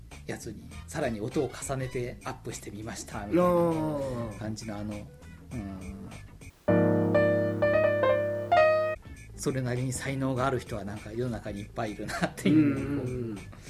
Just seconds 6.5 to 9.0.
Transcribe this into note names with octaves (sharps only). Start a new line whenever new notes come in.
G#2 F3 A#3 D5
D5
D5
D#5
D5
C5
D5
F5
D#5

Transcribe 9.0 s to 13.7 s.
それなりに才能がある人はなんか世の中にいっぱいいるなっていうのを